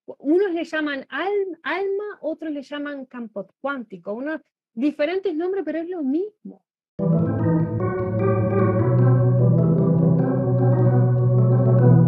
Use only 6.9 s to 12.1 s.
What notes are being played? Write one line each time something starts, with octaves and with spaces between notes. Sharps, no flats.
E3 G3
A3
A2
C4
E3 D#4
A2
F#3 F#4
A2
F#3 G4
A2
G4
F#3 F#4
B2 E4
F#3 C4
B2
E3 G3
C3 A3
E3 G3
C3 F#3
F#3 C4
B2
F#3 C4
D#4
B2
B3
F#3
B2
F#3 A3
C4
B2
A3
E3 B3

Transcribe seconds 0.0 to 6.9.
unos le llaman alma, otros le llaman campo cuántico, unos diferentes nombres, pero es lo mismo.